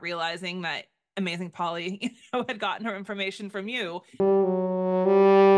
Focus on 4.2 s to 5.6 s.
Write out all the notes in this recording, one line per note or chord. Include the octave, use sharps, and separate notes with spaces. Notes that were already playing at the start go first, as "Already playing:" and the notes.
Already playing: G3
F#3
G3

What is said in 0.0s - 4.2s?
realizing that amazing Polly, you know, had gotten her information from you.